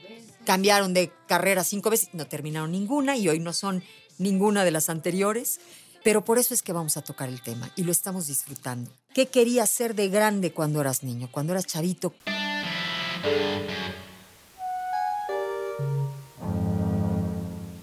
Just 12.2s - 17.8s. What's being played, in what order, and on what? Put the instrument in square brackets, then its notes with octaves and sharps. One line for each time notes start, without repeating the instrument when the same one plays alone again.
[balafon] G3 [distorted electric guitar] D4
[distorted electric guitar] F3 E4
[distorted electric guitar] G2 D3 [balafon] G#4 A4 D5
[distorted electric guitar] F#2
[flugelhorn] F#5
[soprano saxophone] G#5
[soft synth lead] G4 [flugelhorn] A#4 [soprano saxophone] D5
[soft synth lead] C#3
[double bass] G#1 F2